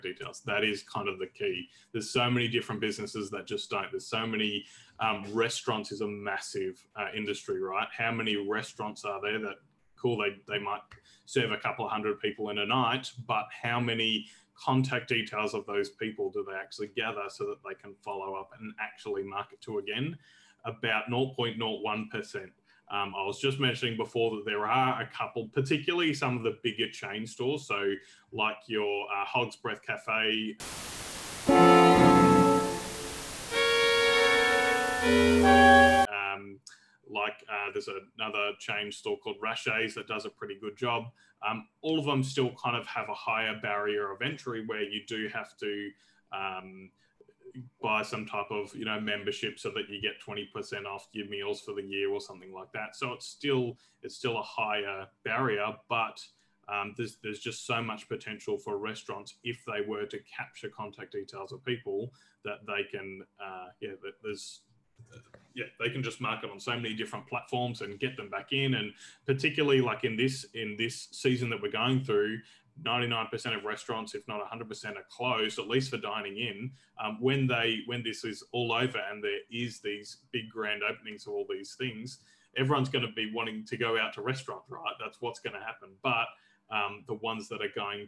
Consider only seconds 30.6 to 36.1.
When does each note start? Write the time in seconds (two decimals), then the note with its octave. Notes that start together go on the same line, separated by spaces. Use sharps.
31.49 F3 B3 C#4 F4 A4 F#5
31.95 F1 B1 C#4 A4
33.51 A#4 C#5
34.00 B3 C#4 A4
35.00 E2 A#4 B4
35.44 G4 C#5 G5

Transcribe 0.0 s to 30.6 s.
details. That is kind of the key. There's so many different businesses that just don't. There's so many um, restaurants is a massive uh, industry, right? How many restaurants are there that cool? They they might serve a couple of hundred people in a night, but how many contact details of those people do they actually gather so that they can follow up and actually market to again? About 0.01%. Um, I was just mentioning before that there are a couple, particularly some of the bigger chain stores. So, like your uh, Hog's Breath Cafe,